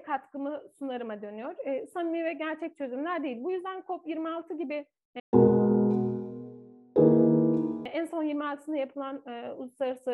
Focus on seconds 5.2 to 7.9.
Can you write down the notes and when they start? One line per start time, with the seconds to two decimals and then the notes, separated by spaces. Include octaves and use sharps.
5.33 B2 G#3 B3 F#4 A#4
6.96 D#3 A#3 E4 G#4 B4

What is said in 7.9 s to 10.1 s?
en son 26'sında yapılan e, Uluslararası